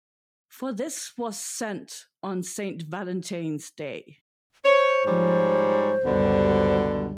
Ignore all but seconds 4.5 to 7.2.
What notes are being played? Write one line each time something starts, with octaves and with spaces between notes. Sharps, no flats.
C5 C#5
G#2 F3 G3 C#5
C#2 F#2 B2 D3 G3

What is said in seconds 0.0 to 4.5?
for this was sent on St. Valentine's Day,